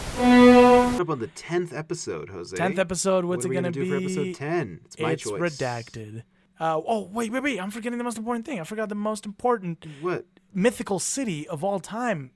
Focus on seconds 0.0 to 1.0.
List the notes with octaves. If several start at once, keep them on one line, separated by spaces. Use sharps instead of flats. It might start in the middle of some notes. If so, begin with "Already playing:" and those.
B3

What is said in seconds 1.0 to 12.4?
up on the tenth episode, Jose. tenth episode. What What's are it gonna, do be? for episode ten? It's my it's choice. redacted. Uh, oh wait, wait, wait! I'm forgetting the most important thing. I forgot the most important What? Mythical city of all time.